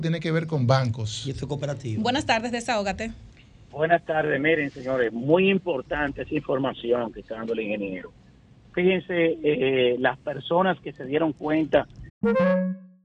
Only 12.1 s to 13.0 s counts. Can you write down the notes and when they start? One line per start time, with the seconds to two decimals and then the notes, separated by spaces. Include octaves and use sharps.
12.23 G#3 A#4
12.34 C5
12.39 F#3 C#5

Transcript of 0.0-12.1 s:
tiene que ver con bancos. Y esto es cooperativo. Buenas tardes, desahógate. Buenas tardes, miren señores, muy importante esa información que está dando el ingeniero. Fíjense, eh, las personas que se dieron cuenta